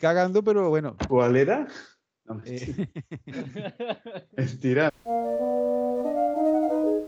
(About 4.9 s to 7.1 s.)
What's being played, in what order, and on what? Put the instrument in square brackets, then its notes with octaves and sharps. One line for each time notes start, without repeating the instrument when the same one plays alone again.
[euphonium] A#3 [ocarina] F5
[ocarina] D5
[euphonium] B3
[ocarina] D5
[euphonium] D4 [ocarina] D#5
[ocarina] F5
[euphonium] D#4 [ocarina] F5
[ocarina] D#5
F#5
F5
[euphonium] D#4 [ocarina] B4
[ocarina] G#4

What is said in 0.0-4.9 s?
cagando, pero bueno. ¿Cuál era? No, eh, Mentira,